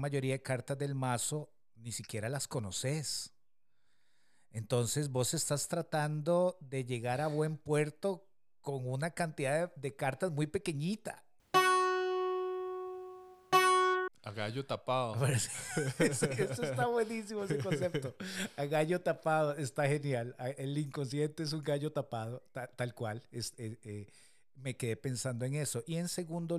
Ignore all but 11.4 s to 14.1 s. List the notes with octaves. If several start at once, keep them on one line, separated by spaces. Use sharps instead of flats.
F#4
F#4